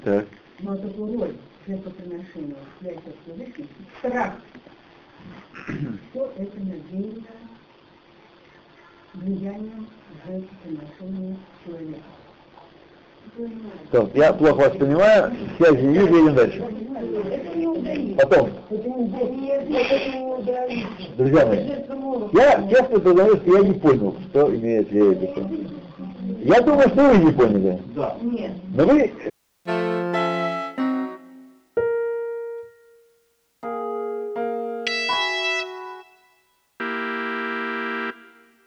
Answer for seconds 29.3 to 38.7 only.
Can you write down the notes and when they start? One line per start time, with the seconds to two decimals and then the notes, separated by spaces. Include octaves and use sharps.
29.67 F3 A3
30.14 C#4 A4 E5
30.78 F#3 C4 D#4 F#4
31.77 A#4
33.63 A#3 G#4
34.36 A#3
34.88 E5
35.09 F#4 G#5 B5
36.80 A#3 E4 G4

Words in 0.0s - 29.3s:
Так. Но такую роль жертвоприношения является Всевышний. Страх. Все это надеется влиянием жертвоприношения человека. Стоп, я плохо вас понимаю, связи не вижу, едем дальше. Потом, друзья мои, я честно признаю, что я не понял, что имеет в виду. Я думаю, что вы не поняли. Да. Нет. Но вы